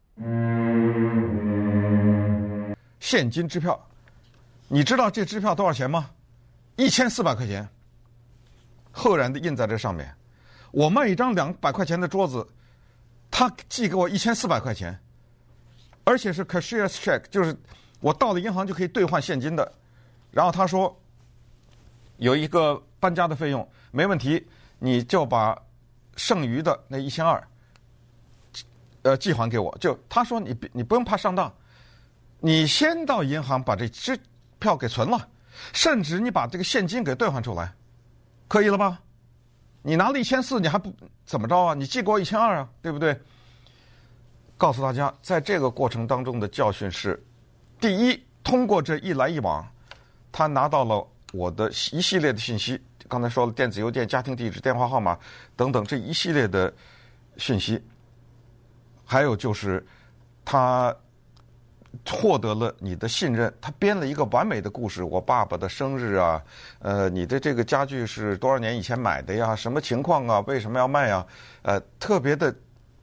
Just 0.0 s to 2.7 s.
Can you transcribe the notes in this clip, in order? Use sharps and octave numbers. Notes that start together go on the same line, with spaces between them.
A#2
G#2
G#2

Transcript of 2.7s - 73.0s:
现金支票。你知道这支票多少钱吗？一千四百块钱，赫然的印在这上面。我卖一张两百块钱的桌子，他寄给我一千四百块钱，而且是 cashier's check，就是 我到了银行就可以兑换现金的。然后他说，有一个搬家的费用没问题，你就把剩余的那一千二，呃，寄还给我。就他说你你不用怕上当，你先到银行把这支票给存了，甚至你把这个现金给兑换出来，可以了吧？你拿了一千四，你还不怎么着啊？你寄给我一千二啊，对不对？告诉大家，在这个过程当中的教训是：第一，通过这一来一往。他拿到了我的一系列的信息，刚才说了电子邮件、家庭地址、电话号码等等这一系列的信息，还有就是他获得了你的信任，他编了一个完美的故事。我爸爸的生日啊，呃，你的这个家具是多少年以前买的呀？什么情况啊？为什么要卖啊？呃，特别的